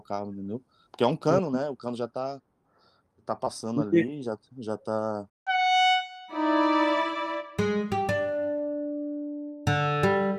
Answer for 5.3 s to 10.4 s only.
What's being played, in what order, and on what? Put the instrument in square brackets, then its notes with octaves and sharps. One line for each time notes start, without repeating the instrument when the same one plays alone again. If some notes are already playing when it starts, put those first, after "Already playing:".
[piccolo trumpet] F#5
[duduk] D#4 [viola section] E4 D5
[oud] G#3
G4
D4
D3
G3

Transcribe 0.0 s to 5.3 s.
cabo, entendeu? Porque é um cano, né? O cano já tá tá passando ali, já já tá